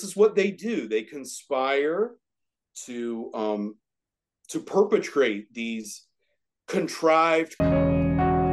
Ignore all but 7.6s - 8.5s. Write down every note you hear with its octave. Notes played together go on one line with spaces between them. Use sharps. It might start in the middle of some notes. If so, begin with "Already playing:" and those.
Already playing: E1 E2 C#3 D#5
C#5
F#4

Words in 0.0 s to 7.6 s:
is what they do. They conspire to um, to perpetrate these contrived